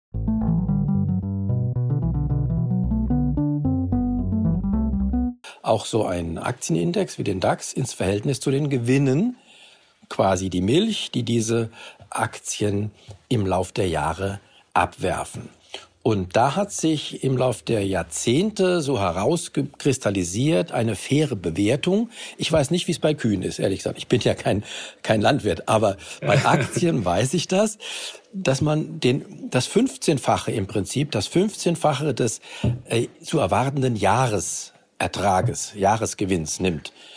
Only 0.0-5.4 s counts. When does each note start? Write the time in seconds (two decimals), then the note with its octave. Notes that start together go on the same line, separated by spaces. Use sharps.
0.14 A1
0.28 A3
0.41 A1
0.48 E3
0.58 F#3
0.68 D3 G3
0.88 G3
0.94 G2
1.08 F#3
1.22 G2
1.49 B2
1.76 B2
1.90 D3
2.02 B1 E3
2.14 D3
2.29 B2 D3
2.50 E3
2.57 B2
2.70 F#3
2.83 B1
2.91 A3
3.10 D3 B3
3.37 D3 D4
3.65 F#2 C4
3.92 G1 B3
4.19 F#2
4.32 A3
4.45 G1 E3
4.54 F#3
4.63 G3
4.73 C2 A3
4.93 G3
5.00 C2
5.13 B3